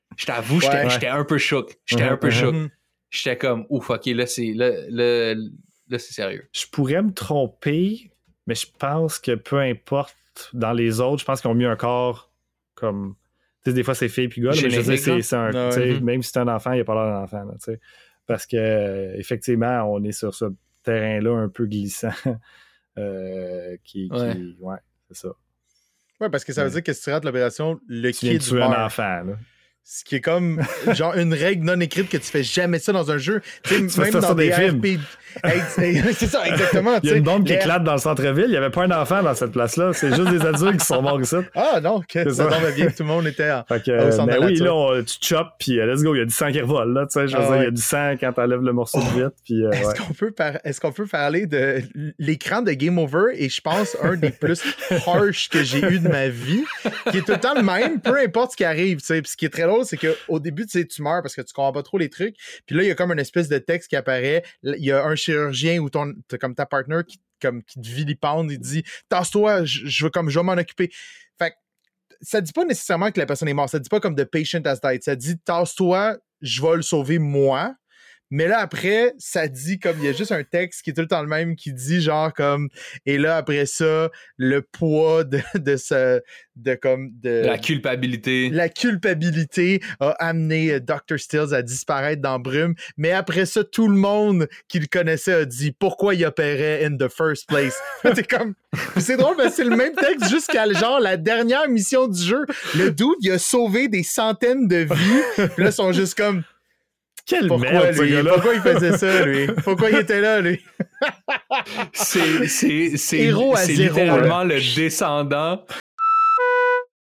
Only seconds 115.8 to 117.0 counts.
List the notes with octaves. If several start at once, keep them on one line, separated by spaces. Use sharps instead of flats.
E6
B4